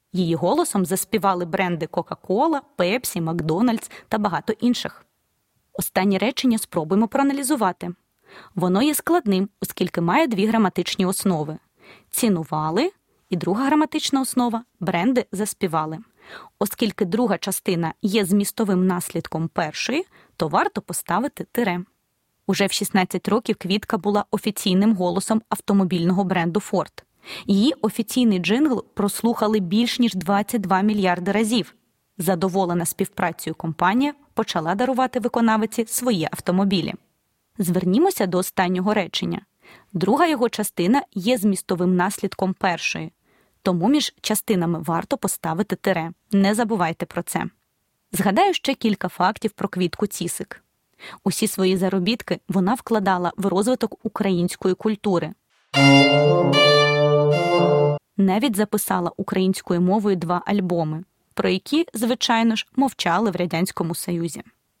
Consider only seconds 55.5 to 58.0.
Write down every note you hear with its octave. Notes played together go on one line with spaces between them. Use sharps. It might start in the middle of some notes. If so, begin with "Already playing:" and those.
C#3 F5
D3
F3
C#3
D3 D5
F3 F5
F3
D3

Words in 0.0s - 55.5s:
Її голосом заспівали бренди Кока-Кола, Пепсі, Макдональдс та багато інших. Останнє речення спробуємо проаналізувати. Воно є складним, оскільки має дві граматичні основи: цінували, і друга граматична основа бренди заспівали. Оскільки друга частина є змістовим наслідком першої, то варто поставити тире. Уже в 16 років Квітка була офіційним голосом автомобільного бренду Ford. Її офіційний джингл прослухали більш ніж 22 мільярди разів. Задоволена співпрацею компанія почала дарувати виконавиці свої автомобілі. Звернімося до останнього речення. Друга його частина є змістовим наслідком першої, тому між частинами варто поставити тире. Не забувайте про це. Згадаю ще кілька фактів про квітку Цісик. Усі свої заробітки вона вкладала в розвиток української культури,